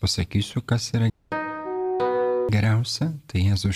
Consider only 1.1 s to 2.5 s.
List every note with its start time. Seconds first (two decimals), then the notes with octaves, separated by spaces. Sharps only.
1.32 D#4
1.66 F#4
2.00 B3